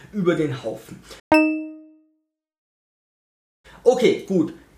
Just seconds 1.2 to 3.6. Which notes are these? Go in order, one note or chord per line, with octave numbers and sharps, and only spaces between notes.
D#4 E7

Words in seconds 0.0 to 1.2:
über den Haufen.